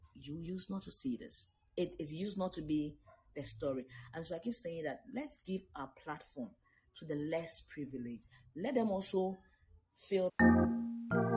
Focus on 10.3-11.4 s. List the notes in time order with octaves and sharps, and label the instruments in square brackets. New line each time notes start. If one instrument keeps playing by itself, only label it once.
[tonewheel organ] F2 F3 D#4 G4 [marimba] A#3
[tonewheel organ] A#2 A#3 G4 [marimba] F3